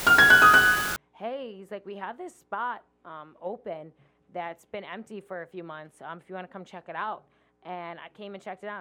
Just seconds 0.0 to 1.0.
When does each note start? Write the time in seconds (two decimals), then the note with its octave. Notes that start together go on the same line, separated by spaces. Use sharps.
0.07 F6
0.18 G#6
0.30 F#6
0.42 D#6
0.54 F#6